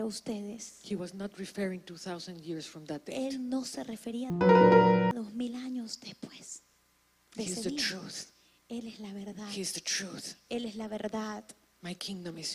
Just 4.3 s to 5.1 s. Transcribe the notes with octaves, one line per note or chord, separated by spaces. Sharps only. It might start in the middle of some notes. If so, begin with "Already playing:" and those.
Already playing: F3
F#3 B4
A#4
B4
A#2
A#4
F#3